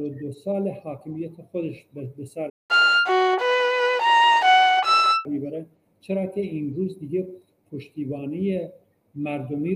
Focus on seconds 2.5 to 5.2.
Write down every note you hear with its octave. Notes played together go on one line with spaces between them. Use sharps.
F6
F#4
B4
A#5
F#5
E6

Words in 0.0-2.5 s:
و دو سال حاکمیت خودش به- به سر